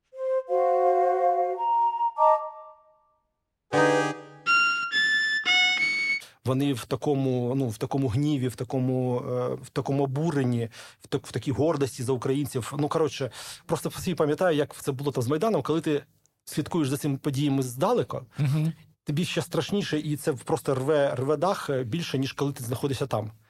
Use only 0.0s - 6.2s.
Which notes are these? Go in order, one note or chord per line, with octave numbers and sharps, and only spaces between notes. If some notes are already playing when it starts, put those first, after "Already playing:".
C5
F#4 C5 F5
A#5
D#5 A5 A#5 D6
D3 D#4 G4 G#4 B4
F6
A6
F#5
C#7